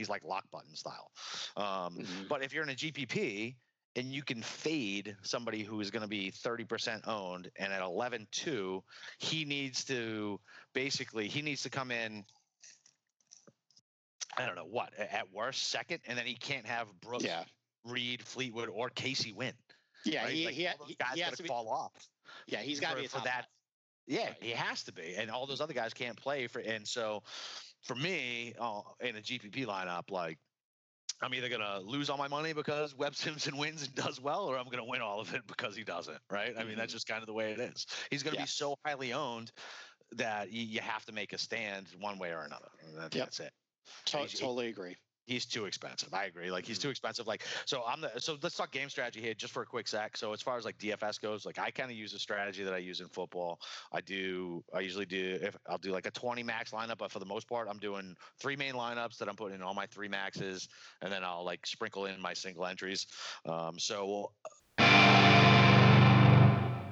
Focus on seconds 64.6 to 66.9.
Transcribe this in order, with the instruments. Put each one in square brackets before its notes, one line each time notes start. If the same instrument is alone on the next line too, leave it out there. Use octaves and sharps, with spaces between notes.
[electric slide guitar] G2 B2 D3 C#4 F4 G4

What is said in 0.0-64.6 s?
He's like lock button style. Um, mm-hmm. But if you're in a GPP and you can fade somebody who is going to be 30% owned and at 11-2 he needs to basically he needs to come in I don't know what at worst second, and then he can't have Brooks, Yeah. Reed, Fleetwood, or Casey win. Yeah. right? He, Like, he, he, guys he has got to be. fall off. Yeah. He's got to be a for that. Yeah, he has to be, and all those other guys can't play for. And so, for me, uh, in a GPP lineup, like I'm either gonna lose all my money because Webb Simpson wins and does well, or I'm gonna win all of it because he doesn't. Right? I mean, that's just kind of the way it is. He's gonna Yeah. be so highly owned that you, you have to make a stand one way or another. And that- Yep. That's it. To- totally agree. He's too expensive. I agree. Like he's too expensive. Like so, I'm the so let's talk game strategy here just for a quick sec. So as far as like DFS goes, like I kind of use a strategy that I use in football. I do. I usually do. If I'll do like a 20 max lineup, but for the most part, I'm doing three main lineups that I'm putting in all my three maxes, and then I'll like sprinkle in my single entries. Um, so.